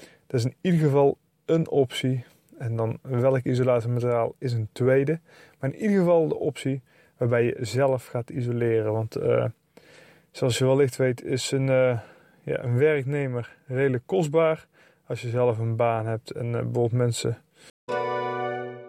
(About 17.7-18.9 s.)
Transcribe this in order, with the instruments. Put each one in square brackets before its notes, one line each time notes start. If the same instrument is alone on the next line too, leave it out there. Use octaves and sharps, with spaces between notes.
[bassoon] B2 [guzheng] A3 A#3 [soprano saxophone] B4 [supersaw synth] D5 F#5